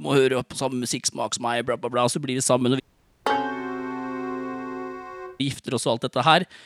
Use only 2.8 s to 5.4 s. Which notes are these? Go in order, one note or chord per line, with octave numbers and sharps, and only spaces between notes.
C3 C#4 F#4 A4 C5 G6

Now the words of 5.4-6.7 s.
vi gifter oss og alt dette her